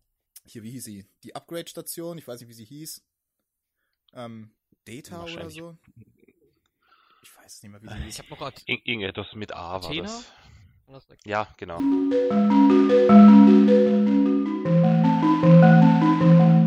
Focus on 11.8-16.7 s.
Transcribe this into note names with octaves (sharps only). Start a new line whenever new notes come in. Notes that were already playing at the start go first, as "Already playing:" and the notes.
Already playing: C#4
F#4
B4
G#3
C#4
F#4
B4
G#3
C#4
F#4
B4
G#3
C#4
F#4
D#4
E3
A3
C4
D#4
E3
A3
C4
D#4
E3
A3